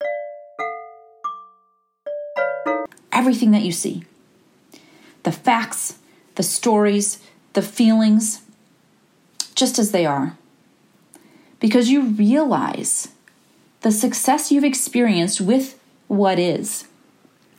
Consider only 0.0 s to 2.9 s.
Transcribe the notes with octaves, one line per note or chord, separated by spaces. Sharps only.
D5 F5
A4 F5 F#5
D6
D5
B4 C#5 D5 F5 G#5 B5
D#4 E4 A4 A#4 C#5 F5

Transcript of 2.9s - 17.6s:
everything that you see the facts, the stories, the feelings, just as they are. Because you realize the success you've experienced with what is.